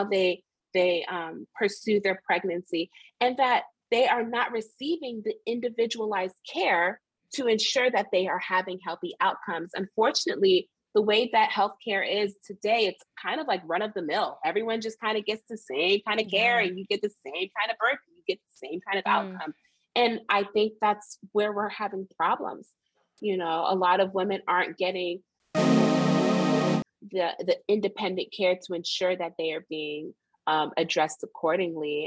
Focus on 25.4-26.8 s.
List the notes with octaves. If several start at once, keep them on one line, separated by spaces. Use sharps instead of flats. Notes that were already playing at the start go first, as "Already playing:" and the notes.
D#3 F#3 A3 C4 D#5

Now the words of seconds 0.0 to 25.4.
they they um, pursue their pregnancy and that they are not receiving the individualized care to ensure that they are having healthy outcomes. Unfortunately the way that healthcare is today it's kind of like run of the mill everyone just kind of gets the same kind of care and you get the same kind of birth you get the same kind of mm. outcome and I think that's where we're having problems. You know, a lot of women aren't getting